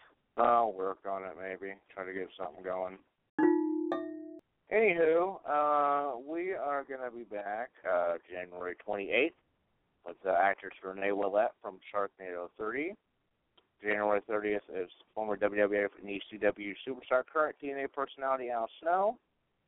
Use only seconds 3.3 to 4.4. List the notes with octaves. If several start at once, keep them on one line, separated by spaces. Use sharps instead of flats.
D#4 F4
E5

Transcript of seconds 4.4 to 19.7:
Anywho, uh, we are going to be back uh, January 28th with uh, actress Renee Willette from Sharknado 30. January 30th is former WWF and ECW superstar, current TNA personality Al Snow.